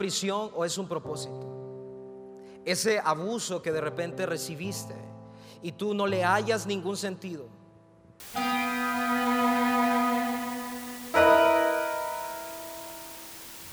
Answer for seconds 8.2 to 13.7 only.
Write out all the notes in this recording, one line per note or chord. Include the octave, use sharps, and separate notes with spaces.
B3 F5 G5 D#6
E4 A#4 B4 D#5 E5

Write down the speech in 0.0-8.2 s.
prisión o es un propósito? Ese abuso que de repente recibiste y tú no le hallas ningún sentido.